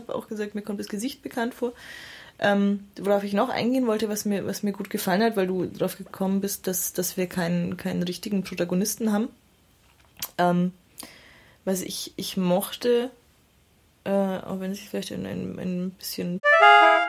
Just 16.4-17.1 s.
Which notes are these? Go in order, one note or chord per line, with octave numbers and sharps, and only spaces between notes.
D5
E5
G#4 F5
E4